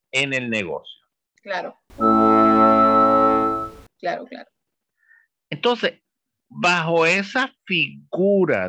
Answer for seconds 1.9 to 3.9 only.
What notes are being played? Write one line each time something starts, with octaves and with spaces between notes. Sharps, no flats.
A2 A3 C#4 E6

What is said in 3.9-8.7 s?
claro, claro. Entonces, bajo esa figura